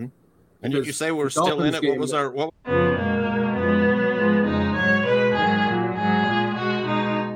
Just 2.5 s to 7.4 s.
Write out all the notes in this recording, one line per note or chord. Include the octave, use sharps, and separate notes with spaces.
F#2 C#3 F3 B3
B2 G#3 A#3
B2 G#3
F#2 F3 G#3 B3
B2
F#3
G#2 F3 G#3
F2 C#3 G#3 D#4
G#2 F#3 C#5
B2 G#3 B4
G#2 D#3 F#3 G#4
A#2 F#3
G#2 F#3 G#4
A#2 G#3
B2 G#3 F#4
B2 G#3 D#4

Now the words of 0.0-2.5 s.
Mm-hmm. And you, you say we're still in it. What was our what